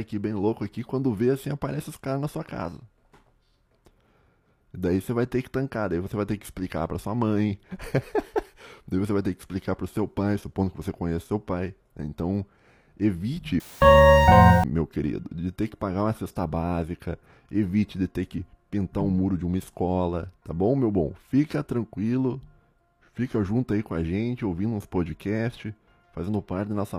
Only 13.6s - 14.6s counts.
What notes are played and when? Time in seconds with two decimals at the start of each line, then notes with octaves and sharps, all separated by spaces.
13.82 D2 C#5 A#5
14.28 F2 A2 C5 F#5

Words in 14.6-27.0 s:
meu querido, de ter que pagar uma cesta básica, evite de ter que pintar um muro de uma escola, tá bom, meu bom? Fica tranquilo, fica junto aí com a gente, ouvindo uns podcasts, fazendo parte da nossa